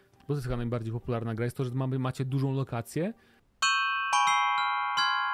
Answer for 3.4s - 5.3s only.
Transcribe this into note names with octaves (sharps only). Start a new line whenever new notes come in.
C#6 E6 G6 D#7 E7 F#7
G#5 B5 C#6 D7 G7
E6 C7 G7
F6
C6 F6 G#6